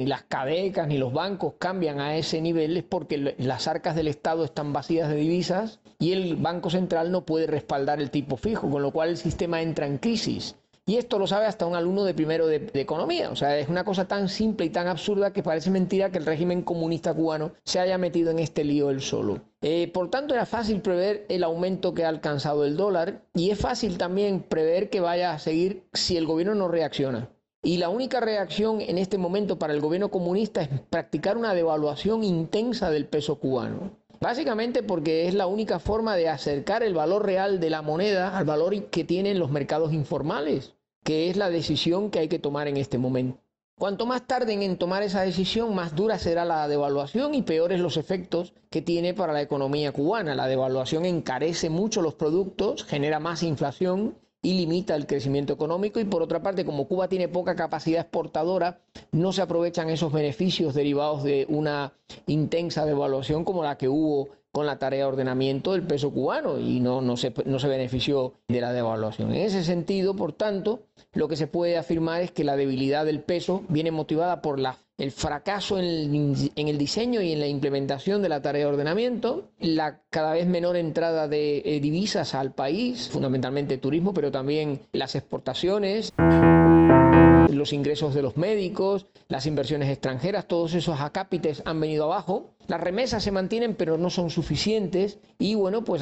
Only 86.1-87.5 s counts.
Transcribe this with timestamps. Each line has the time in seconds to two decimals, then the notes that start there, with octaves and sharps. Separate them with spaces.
86.19 E2
86.42 E2
86.66 E3
86.89 C3
87.12 E2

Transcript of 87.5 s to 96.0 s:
los ingresos de los médicos, las inversiones extranjeras, todos esos acápites han venido abajo. Las remesas se mantienen, pero no son suficientes. Y bueno, pues